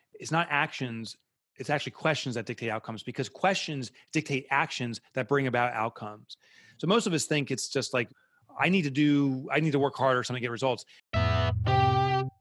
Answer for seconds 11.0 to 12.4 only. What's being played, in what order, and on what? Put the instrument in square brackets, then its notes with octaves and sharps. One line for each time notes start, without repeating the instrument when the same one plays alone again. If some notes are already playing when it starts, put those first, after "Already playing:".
[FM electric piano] F2 A2 [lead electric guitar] B3 E5
[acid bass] C3 [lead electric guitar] G4 [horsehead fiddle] G5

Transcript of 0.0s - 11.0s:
It's not actions. It's actually questions that dictate outcomes because questions dictate actions that bring about outcomes. So most of us think it's just like, I need to do, I need to work harder something to get results.